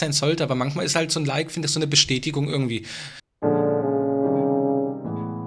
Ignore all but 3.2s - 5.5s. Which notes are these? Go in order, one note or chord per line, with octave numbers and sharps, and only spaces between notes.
A#2 D3 F3 G#3 C#4
C#3
C3 D#3 G3
A2 E3 G#3 B3